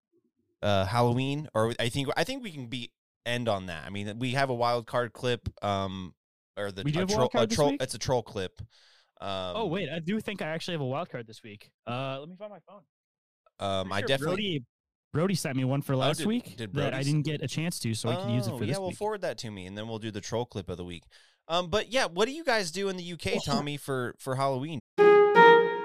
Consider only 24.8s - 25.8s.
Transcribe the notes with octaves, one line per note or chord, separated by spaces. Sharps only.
G#4
A#4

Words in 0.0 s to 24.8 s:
uh halloween? Or i think i think we can be end on that i mean we have a wild card clip um or the We do a have a troll, wild card a this troll week? it's a troll clip um oh wait, I do think I actually have a wild card this week. Uh, let me find my phone. um i Sure, definitely Brody, Brody sent me one for last did- week did that I didn't get a chance to, so I can use it Oh, for yeah this Yeah, well week. forward that to me and then we'll do the troll clip of the week um but yeah what do you guys do in the uk tommy for for halloween